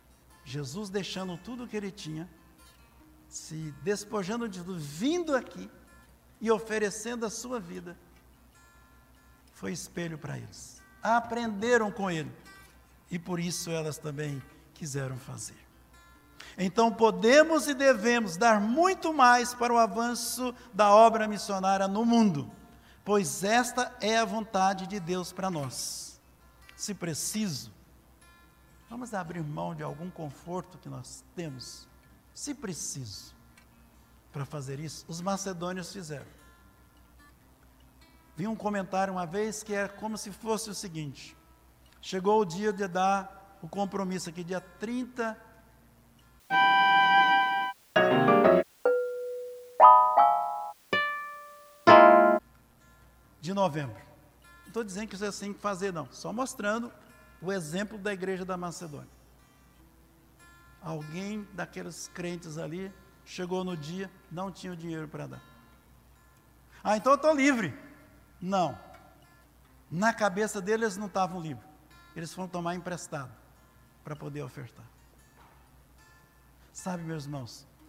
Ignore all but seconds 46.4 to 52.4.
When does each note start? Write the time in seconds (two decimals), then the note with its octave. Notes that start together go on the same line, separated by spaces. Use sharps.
46.51 G5 B5
47.96 B1 F#3 F#4 D#5 G#6 F7
48.11 C3 D#3 A#3
48.27 G3 G#3 A#3 D4 D6
48.44 F2 F#3 C#5 D#5 E5
48.85 B4
49.80 D#5 F#5 A5 B5 C#6 D#6
50.17 F5 G#5 C#6 E6
50.93 D5
51.87 G#3 A#3 E4 F4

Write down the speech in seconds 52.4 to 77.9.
de novembro. Não estou dizendo que isso é assim que fazer, não, só mostrando o exemplo da igreja da Macedônia. Alguém daqueles crentes ali chegou no dia, não tinha o dinheiro para dar. Ah, então eu estou livre. Não. Na cabeça deles não estavam livres. Eles foram tomar emprestado para poder ofertar. Sabe, meus irmãos,